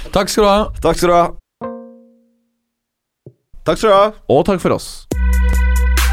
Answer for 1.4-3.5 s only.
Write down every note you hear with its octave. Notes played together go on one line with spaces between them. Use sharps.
A#3 C5